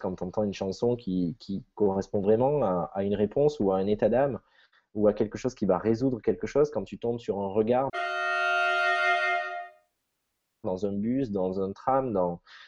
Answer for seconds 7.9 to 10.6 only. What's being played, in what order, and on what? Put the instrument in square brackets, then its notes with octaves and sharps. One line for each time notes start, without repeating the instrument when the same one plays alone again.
[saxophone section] F#4 D#5 F5